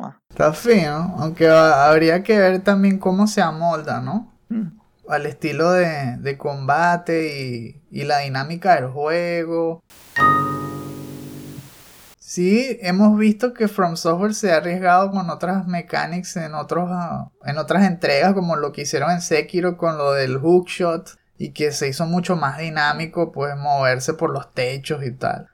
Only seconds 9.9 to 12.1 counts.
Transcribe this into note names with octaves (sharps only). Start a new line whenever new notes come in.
G1 C#3 A#5 D#6 A#6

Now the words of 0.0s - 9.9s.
Está fino, aunque habría que ver también cómo se amolda, ¿no? Mm. Al estilo de, de combate y, y la dinámica del juego.